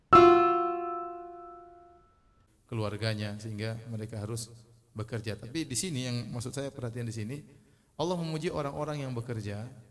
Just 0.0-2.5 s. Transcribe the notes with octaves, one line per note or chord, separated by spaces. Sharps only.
F4 F#4 E6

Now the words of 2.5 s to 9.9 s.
keluarganya sehingga mereka harus bekerja. Tapi di sini yang maksud saya perhatian di sini Allah memuji orang-orang yang bekerja